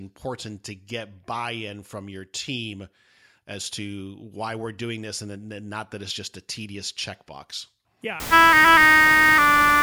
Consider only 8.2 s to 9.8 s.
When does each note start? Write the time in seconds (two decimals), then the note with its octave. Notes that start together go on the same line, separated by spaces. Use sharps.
8.32 E4
8.53 D#4
8.65 E4
8.78 D#4
9.38 D4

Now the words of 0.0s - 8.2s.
important to get buy-in from your team as to why we're doing this and not that it's just a tedious checkbox. Yeah,